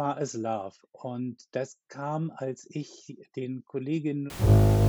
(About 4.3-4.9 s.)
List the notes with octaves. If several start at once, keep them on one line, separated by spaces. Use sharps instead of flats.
G#1